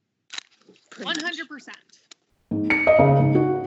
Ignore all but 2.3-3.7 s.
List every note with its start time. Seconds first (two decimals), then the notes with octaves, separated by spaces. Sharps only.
2.51 G#2
2.70 C#7
2.87 D#5
2.99 C#3
3.20 G#2
3.35 F#4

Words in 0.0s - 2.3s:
one much. hundred percent.